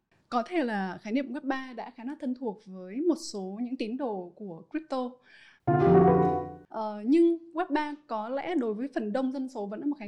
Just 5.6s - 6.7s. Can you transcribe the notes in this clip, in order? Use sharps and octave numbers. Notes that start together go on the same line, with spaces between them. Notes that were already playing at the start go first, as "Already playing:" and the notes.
D3 F4
F2 G4
F#4
B4